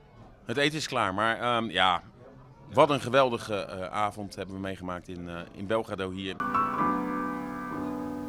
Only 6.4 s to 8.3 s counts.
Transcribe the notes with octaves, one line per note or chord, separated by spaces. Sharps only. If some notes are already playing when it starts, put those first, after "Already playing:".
Already playing: C#2 C#3 G3 B3 C#6 D6 F#6
C#6 E6
C#6
D2 D3 F#3 B3 B5 D6
F#2 D3 F#3 B3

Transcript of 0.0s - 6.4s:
Het eten is klaar, maar um, ja, wat een geweldige uh, avond hebben we meegemaakt in, in Belgrado hier.